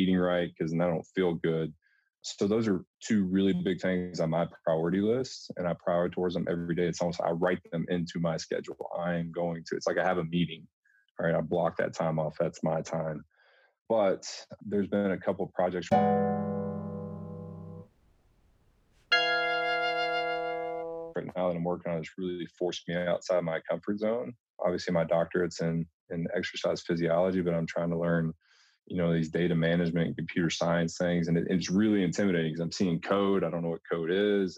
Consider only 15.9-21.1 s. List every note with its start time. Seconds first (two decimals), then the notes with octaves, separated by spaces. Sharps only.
15.91 G2 E3 G#3 D5 F#5
19.12 E3 F5 F6 G#6 C7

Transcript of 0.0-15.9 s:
eating right because then i don't feel good so those are two really big things on my priority list, and I prioritize them every day. It's almost I write them into my schedule. I'm going to. It's like I have a meeting. All right, I block that time off. That's my time. But there's been a couple projects